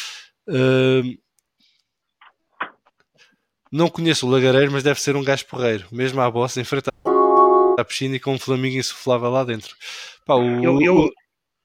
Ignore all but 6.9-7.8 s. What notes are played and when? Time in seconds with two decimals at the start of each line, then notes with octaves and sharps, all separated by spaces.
7.05 G#3 C#4 F4 F#4
7.37 F#4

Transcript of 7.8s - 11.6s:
à piscina e com um flamingo insuflável lá dentro. Pá, o, eu, eu,